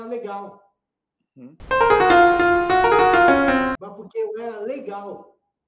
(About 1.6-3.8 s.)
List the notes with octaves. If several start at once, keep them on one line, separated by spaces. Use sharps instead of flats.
C5
A#4
G#4
F#4
F4
F4
F#4
A#4
G#4
F#4
F4
C#4
C4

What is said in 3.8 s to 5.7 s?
Mas porque eu era legal.